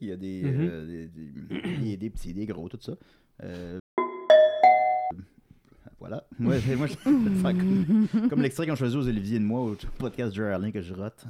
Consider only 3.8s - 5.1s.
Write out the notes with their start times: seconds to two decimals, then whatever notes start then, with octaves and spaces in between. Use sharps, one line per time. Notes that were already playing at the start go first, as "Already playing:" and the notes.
3.98 F#4
4.30 D#5
4.63 F#5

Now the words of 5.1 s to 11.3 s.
Voilà. Moi, je faire comme, comme l'extrait qu'on choisi aux Olivier de moi au podcast Jerry Arlin que je rote.